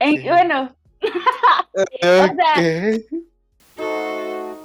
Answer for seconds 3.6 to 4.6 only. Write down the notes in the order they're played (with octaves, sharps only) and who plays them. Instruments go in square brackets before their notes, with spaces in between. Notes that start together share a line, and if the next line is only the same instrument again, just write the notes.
[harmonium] A3 F#4 [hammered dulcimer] D#4 [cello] A4 C5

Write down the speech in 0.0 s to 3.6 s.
Ok. bueno, sea-